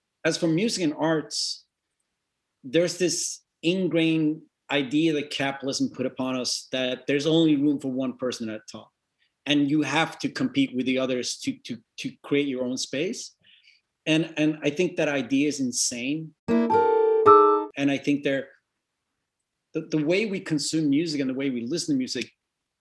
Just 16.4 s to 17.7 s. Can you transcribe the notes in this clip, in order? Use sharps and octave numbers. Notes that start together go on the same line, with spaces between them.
A#3 D4 E4
G4 A4 A#4 A5
D#4 G#4 A5 D6 E6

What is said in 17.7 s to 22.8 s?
And i think there the, the way we consume music and the way we listen to music